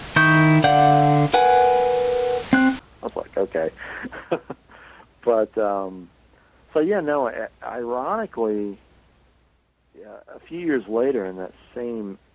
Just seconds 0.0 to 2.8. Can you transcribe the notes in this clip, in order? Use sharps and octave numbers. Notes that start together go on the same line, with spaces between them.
D#3 E4 C#6 D#6 G6
D3 D5 F5 F#5 G6
A#4 B4 F#5 G#5
C4 F#6